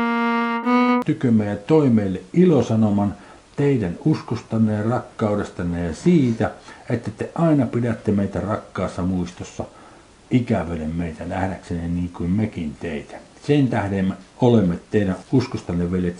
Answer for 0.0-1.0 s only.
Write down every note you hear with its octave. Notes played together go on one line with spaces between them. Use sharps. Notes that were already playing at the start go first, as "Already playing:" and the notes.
Already playing: A#3
B3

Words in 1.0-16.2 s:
tykömme ja toi meille ilosanoman teidän uskostanne ja rakkaudestanne ja siitä, että te aina pidätte meitä rakkaassa muistossa, ikävelen meitä nähdäksenne niin kuin mekin teitä. Sen tähden olemme teidän uskostanne veljet